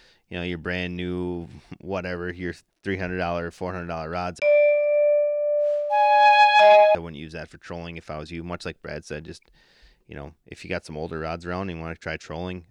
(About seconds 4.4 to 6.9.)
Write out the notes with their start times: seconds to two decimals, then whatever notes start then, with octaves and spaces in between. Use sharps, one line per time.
4.42 D5
5.90 G#5
6.59 D#5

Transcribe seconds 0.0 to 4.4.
you know your brand new whatever your three hundred dollar, four hundred dollar rods.